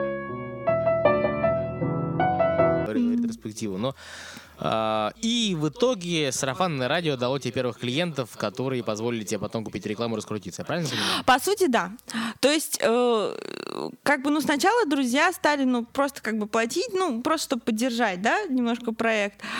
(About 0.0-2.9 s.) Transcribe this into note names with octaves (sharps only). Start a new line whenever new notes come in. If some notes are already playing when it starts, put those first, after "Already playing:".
Already playing: C#2 C#5
B2
E1 E5
E5
D2 D3 D5
D5
E1 E5
E2 C#3 E3
F#1 F#5
E5
E2 B2 E5